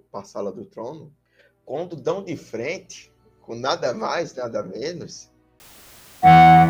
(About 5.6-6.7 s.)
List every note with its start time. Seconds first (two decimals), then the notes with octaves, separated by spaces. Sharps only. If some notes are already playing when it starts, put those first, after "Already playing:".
6.24 E2 F#5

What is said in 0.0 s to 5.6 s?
para a sala do trono, quando dão de frente com nada mais, nada menos